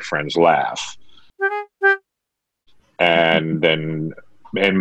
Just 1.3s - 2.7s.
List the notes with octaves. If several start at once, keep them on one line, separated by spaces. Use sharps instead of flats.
G4
G#4
G4